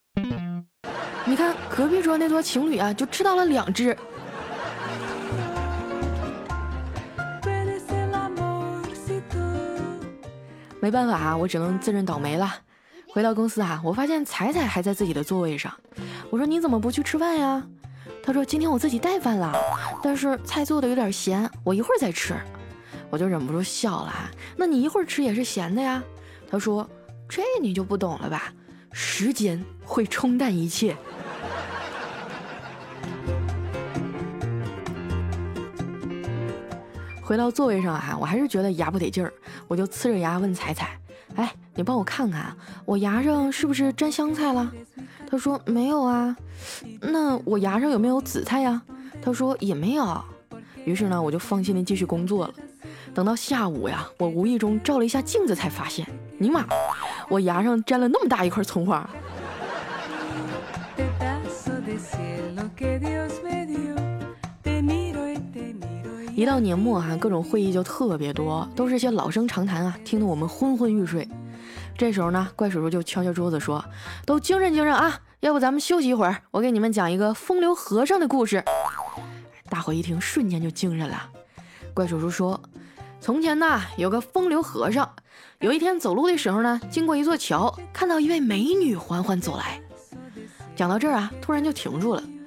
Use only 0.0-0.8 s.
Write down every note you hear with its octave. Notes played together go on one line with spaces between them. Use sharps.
G3
B3
A#2
F3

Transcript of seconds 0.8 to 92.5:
你看隔壁桌那对情侣啊，就吃到了两只。没办法啊，我只能自认倒霉了。回到公司啊，我发现彩彩还在自己的座位上。我说你怎么不去吃饭呀？他说今天我自己带饭了，但是菜做的有点咸，我一会儿再吃。我就忍不住笑了啊。那你一会儿吃也是咸的呀？他说这你就不懂了吧？时间会冲淡一切。回到座位上啊，我还是觉得牙不得劲儿，我就呲着牙问彩彩：“哎，你帮我看看，我牙上是不是沾香菜了？”他说：“没有啊。”那我牙上有没有紫菜呀？他说：“也没有。”于是呢，我就放心的继续工作了。等到下午呀，我无意中照了一下镜子，才发现，尼玛，我牙上沾了那么大一块葱花。一到年末啊，各种会议就特别多，都是些老生常谈啊，听得我们昏昏欲睡。这时候呢，怪叔叔就敲敲桌子说：“都精神精神啊，要不咱们休息一会儿，我给你们讲一个风流和尚的故事。”大伙一听，瞬间就精神了。怪叔叔说：“从前呢，有个风流和尚，有一天走路的时候呢，经过一座桥，看到一位美女缓缓走来。”讲到这儿啊，突然就停住了，